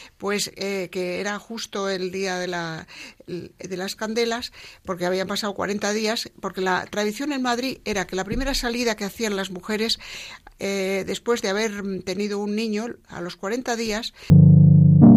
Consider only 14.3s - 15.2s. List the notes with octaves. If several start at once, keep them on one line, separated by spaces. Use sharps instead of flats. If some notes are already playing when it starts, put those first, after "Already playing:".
Already playing: G2 D3 F3
B2 G3 A#3 D4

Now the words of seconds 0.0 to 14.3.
pues eh, que era justo el día de, la, de las candelas, porque habían pasado 40 días, porque la tradición en Madrid era que la primera salida que hacían las mujeres eh, después de haber tenido un niño, a los 40 días,